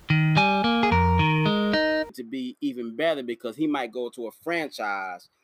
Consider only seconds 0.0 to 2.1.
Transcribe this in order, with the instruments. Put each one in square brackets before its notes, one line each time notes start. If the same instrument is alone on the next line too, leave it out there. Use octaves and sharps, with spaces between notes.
[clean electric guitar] D#3
G3 G#5
A#3
G#4
F2 A#4
D#3
G#3
D#4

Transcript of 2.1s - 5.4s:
to be even better because he might go to a franchise